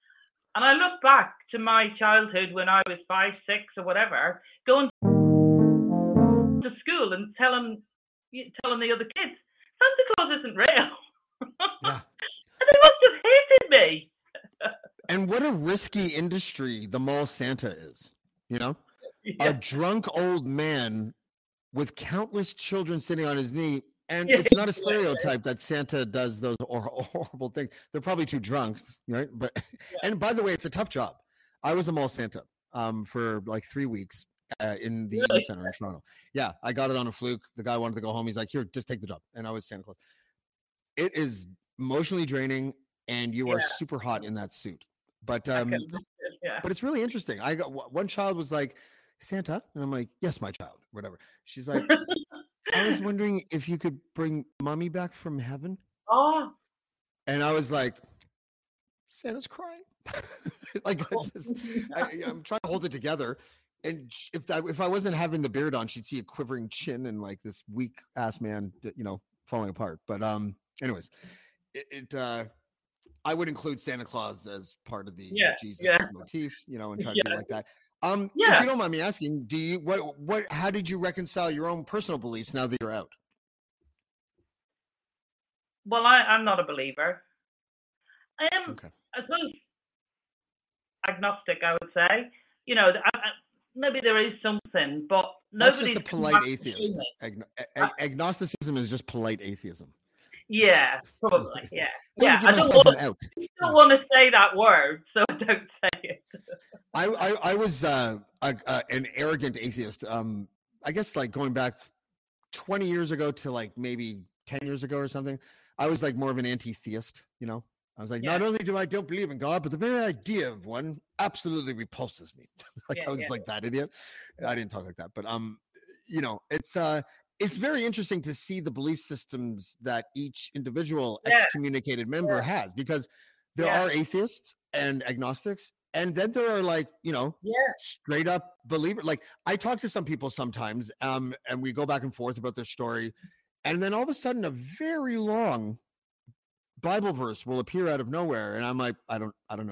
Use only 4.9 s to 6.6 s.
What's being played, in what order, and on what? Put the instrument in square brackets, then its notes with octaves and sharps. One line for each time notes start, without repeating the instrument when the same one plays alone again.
[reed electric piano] A2 G3 A#3 [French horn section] D#3
[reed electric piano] A3 C4 D#4
[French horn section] F3
[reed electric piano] F2 D3 A3 C4 [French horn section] A#3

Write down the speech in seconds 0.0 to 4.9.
And I look back to my childhood when I was five, six, or whatever, going